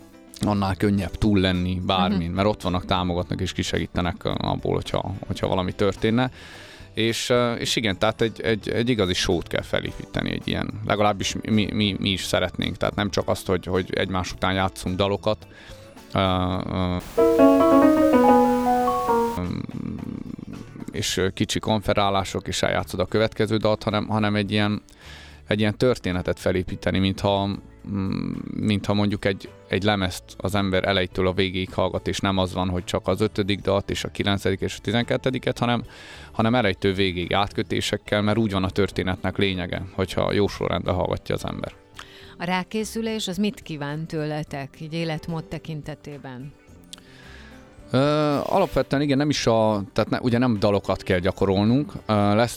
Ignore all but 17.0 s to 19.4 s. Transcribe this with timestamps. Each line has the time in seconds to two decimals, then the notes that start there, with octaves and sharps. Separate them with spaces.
17.18 E4 A#4
17.39 C#4 E5
17.60 E4 C#6
17.71 C#4
17.82 D#4 C#5
17.97 D#4
18.02 C#5
18.13 B3
18.24 B3 G#5
18.45 B4
18.66 F#5
18.87 C#6
19.08 A#3 A#5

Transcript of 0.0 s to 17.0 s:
annál könnyebb túl lenni bármin, uh-huh. mert ott vannak, támogatnak és kisegítenek abból, hogyha, hogyha valami történne. És, és igen, tehát egy, egy, egy igazi sót kell felépíteni, egy ilyen, legalábbis mi, mi, mi is szeretnénk, tehát nem csak azt, hogy, hogy egymás után játszunk dalokat,